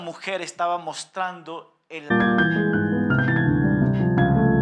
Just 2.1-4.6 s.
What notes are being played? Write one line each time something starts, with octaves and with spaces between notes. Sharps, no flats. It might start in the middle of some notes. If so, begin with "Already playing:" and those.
Already playing: A#2 G3 A#3 D6 G6 A6
A#2 G#6
E3 G6
G#3
G#2 F#6
B3
C3 F6
G6
E3 A6
G#6
D2
G3
C3
F3
C#2 G#6
A3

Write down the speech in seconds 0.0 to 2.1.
mujer estaba mostrando el